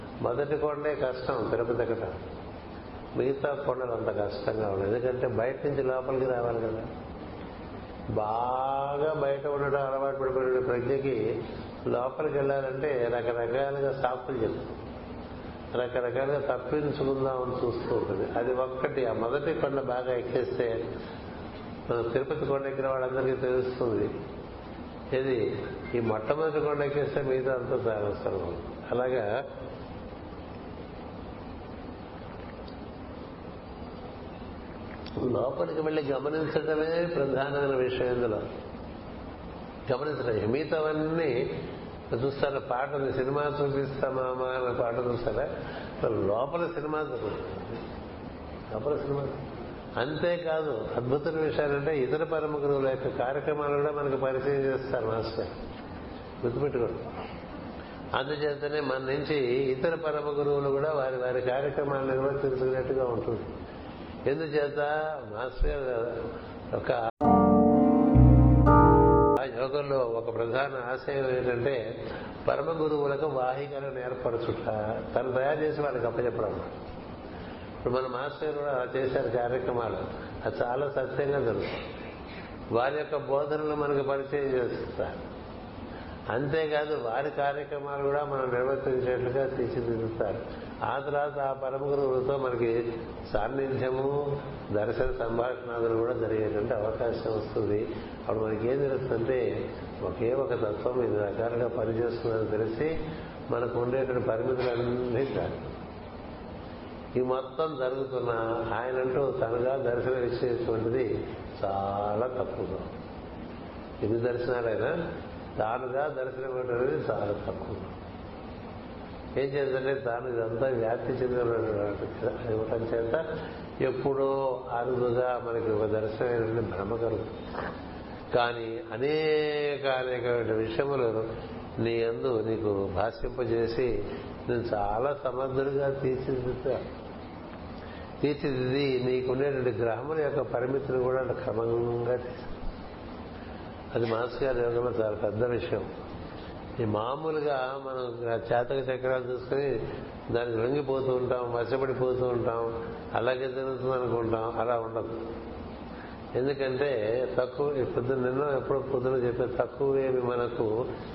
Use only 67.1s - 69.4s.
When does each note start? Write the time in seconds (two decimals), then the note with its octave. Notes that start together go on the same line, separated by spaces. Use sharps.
67.21 F1 D3 G3 A3 A#3
67.66 D#3 C4
68.15 B1
68.66 E2 A2 E3 D4 G#4 A#4